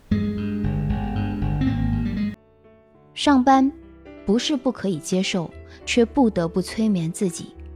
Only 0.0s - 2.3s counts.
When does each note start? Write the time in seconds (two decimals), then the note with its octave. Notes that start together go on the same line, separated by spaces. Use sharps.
0.11 G2 G#3
0.37 G2
0.64 G1
0.89 G1
1.15 G2
1.41 G1
1.61 C4
1.66 G#1 A#3
1.92 G2
2.05 G3
2.17 G#3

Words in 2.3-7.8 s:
上班不是不可以接受，却不得不催眠自己，